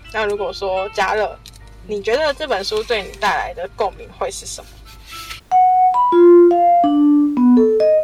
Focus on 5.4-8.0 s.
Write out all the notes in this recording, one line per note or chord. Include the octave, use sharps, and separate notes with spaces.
F#5
B5
F4
F5
D4
B3
A4
D#5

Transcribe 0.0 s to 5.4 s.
那如果说加乐。你觉得这本书对你带来的共鸣会是什么？